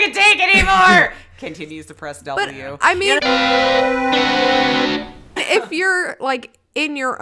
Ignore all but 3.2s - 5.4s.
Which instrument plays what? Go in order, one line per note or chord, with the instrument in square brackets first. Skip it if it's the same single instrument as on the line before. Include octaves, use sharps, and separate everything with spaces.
[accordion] C4 B4 [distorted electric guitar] D5 F5
[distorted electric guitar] D4 F#4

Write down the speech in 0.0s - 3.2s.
can take anymore. Continues to press But W. I mean,